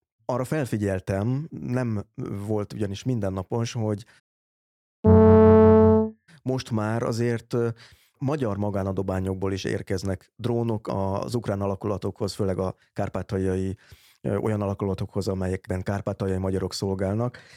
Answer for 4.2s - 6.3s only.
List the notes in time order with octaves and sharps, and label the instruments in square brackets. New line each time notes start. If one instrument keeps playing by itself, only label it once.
[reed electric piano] F#2 [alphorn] A3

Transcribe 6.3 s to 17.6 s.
most már azért magyar magánadobányokból is érkeznek drónok az ukrán alakulatokhoz, főleg a kárpátaljai olyan alakulatokhoz, amelyekben kárpátaljai magyarok szolgálnak,